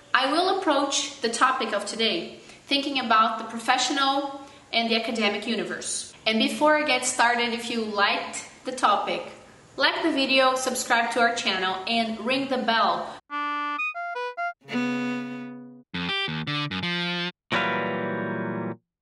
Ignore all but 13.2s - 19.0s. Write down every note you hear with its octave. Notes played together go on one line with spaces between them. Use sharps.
D4
D#6
F5
B4
F5
C#3 B3
F2
G4
D#2
D3
F#2
F3
A#2 E3 F#3 G3 B4 F5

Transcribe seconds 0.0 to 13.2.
I will approach the topic of today thinking about the professional and the academic universe. And before I get started, if you liked the topic, like the video, subscribe to our channel, and ring the bell.